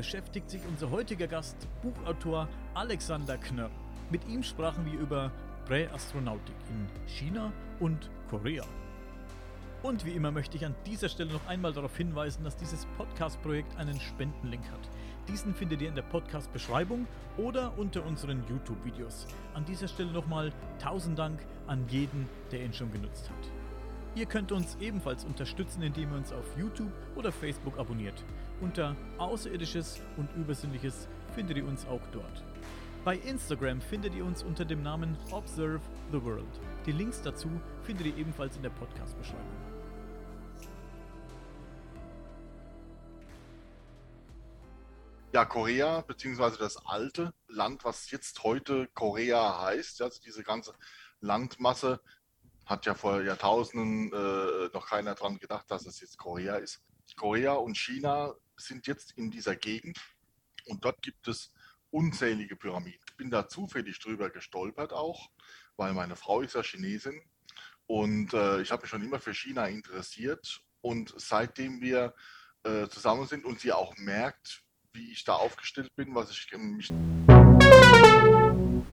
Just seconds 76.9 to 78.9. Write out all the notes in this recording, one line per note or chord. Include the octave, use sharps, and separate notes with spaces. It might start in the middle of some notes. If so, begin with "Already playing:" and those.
Already playing: E2
C#2 B2 F#3
C#5
C5
B4
A#4
A4